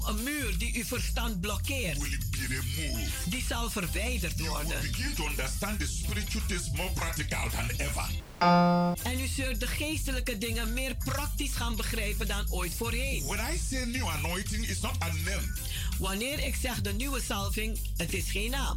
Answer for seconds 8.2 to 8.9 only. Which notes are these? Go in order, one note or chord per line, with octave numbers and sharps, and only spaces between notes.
F3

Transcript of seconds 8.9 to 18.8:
En u zult de geestelijke dingen meer praktisch gaan begrijpen dan ooit voorheen. When I say new anointing, it's not a name. Wanneer ik zeg de nieuwe salving, het is geen naam.